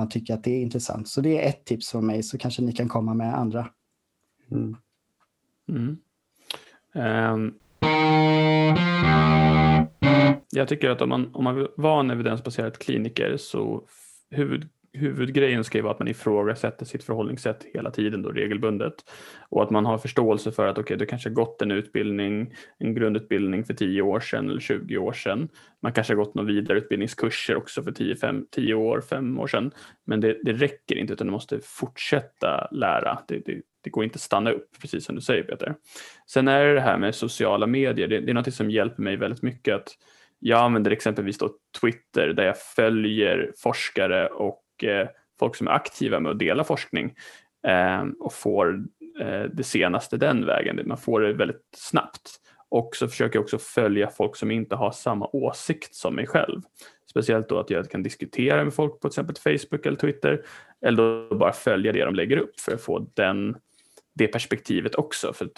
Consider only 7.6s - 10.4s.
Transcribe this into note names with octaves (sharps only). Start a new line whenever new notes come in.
D#3 A#4
F3
D#2
C#3 D4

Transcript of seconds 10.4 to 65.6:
jag tycker att om man, om man vill vara en evidensbaserad kliniker så huvud, huvudgrejen ska ju vara att man ifrågasätter sitt förhållningssätt hela tiden då regelbundet och att man har förståelse för att okej, okay, du kanske har gått en utbildning, en grundutbildning för 10 år sedan eller 20 år sedan. Man kanske har gått några vidareutbildningskurser också för 10, 5, 10 år, 5 år sedan. Men det, det räcker inte utan du måste fortsätta lära. Det, det, det går inte att stanna upp, precis som du säger Peter. Sen är det det här med sociala medier, det, det är något som hjälper mig väldigt mycket. att Jag använder exempelvis då Twitter där jag följer forskare och eh, folk som är aktiva med att dela forskning eh, och får eh, det senaste den vägen. Man får det väldigt snabbt. Och så försöker jag också följa folk som inte har samma åsikt som mig själv. Speciellt då att jag kan diskutera med folk på till exempel Facebook eller Twitter. Eller då bara följa det de lägger upp för att få den, det perspektivet också. För